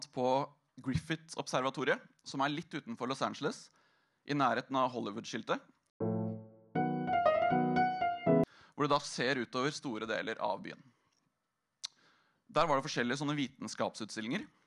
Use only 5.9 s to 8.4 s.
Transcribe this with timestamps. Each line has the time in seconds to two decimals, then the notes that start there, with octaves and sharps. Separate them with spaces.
6.00 A2 F3 A3
6.75 D#3 F#3 B3 F#5
7.07 F#5
7.13 F5
7.26 D#5
7.34 E5
7.42 F5
7.50 D#3 F#3 B3 F#5
7.76 F#5
8.01 F5
8.26 C#3 E3 G#3 B3 E5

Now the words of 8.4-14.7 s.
hvor du da ser utover store deler av byen. Der var det forskjellige sånne vitenskapsutstillinger.